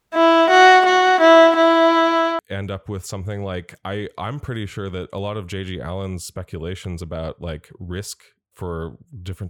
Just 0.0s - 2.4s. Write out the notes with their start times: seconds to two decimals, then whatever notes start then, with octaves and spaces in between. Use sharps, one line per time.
0.14 E4
0.50 F#4
0.85 F#4
1.20 E4
1.56 E4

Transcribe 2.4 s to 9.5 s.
end up with something like i i'm pretty sure that a lot of jg allen's speculations about like risk for different